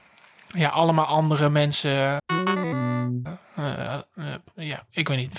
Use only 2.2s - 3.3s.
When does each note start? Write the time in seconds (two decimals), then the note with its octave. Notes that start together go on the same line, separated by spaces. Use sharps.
2.29 E3 F#4
2.38 F#3
2.46 G3 F#4
2.55 F#3 D4
2.64 E3 B3
2.72 C3 D4
2.81 B2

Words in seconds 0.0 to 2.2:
ja, allemaal andere mensen.